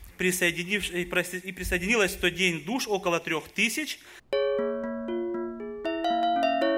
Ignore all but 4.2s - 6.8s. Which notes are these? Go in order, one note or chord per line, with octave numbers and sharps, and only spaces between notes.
G#4 C#5
A#3
A#3
F4
A#3
G#4
E4 E5
F5
A#3
F5
C#4
E5
E4 C#5